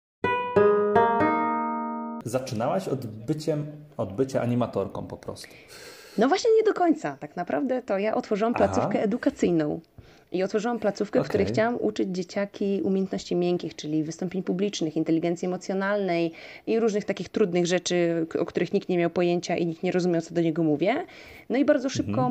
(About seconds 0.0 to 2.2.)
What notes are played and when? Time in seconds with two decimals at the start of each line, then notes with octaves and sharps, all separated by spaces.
0.24 B4
0.56 G#3
0.95 A#3
1.20 D#4